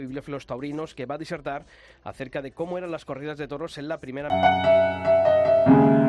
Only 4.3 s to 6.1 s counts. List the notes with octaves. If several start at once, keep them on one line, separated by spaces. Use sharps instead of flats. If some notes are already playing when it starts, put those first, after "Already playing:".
Already playing: F#2 E5 F#5
F#5
E5
E5
D#5
E5
D#2 C#3 G#3